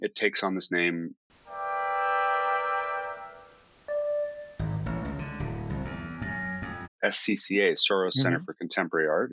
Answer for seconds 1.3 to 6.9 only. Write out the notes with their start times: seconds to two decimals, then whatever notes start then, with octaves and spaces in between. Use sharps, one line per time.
1.47 A#4 B4 D5 E5 G5
3.88 D5
4.59 G#1
4.86 A1
5.05 C#2
5.19 D3
5.40 D1
5.70 C2
5.85 E2
6.22 F#2
6.62 F2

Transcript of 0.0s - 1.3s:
It takes on this name